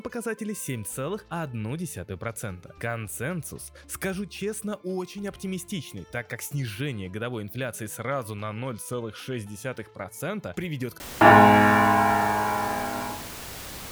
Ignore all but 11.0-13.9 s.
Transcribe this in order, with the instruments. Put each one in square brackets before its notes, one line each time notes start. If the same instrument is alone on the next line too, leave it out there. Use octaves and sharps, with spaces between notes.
[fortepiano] B1 G#2